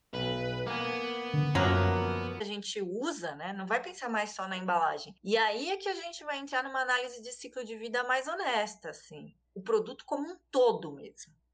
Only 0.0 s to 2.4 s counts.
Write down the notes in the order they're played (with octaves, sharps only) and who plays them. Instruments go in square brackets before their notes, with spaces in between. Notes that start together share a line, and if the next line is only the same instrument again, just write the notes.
[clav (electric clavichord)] B1 [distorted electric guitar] B4
[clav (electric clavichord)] A#3 G#5 [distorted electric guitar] B3
[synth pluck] D3
[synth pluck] F#2 C#6 [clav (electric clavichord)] F3 A#3 E5 [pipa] F#3 A#4 B4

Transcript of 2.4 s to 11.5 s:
a gente usa, né? Não vai pensar mais só na embalagem. E aí é que a gente vai entrar numa análise de ciclo de vida mais honesta, assim. O produto como um todo mesmo.